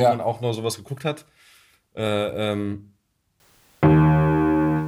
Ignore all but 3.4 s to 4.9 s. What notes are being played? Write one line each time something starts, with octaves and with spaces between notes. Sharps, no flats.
D#2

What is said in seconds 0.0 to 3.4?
man auch nur sowas geguckt hat. Äh, ähm,